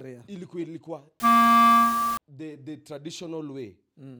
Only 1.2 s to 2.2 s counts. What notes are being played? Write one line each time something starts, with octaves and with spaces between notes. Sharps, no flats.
A#3